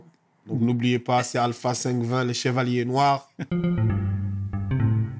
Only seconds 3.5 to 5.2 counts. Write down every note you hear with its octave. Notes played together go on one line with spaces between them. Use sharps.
F3
F3
A2
G2
G2
C3
A2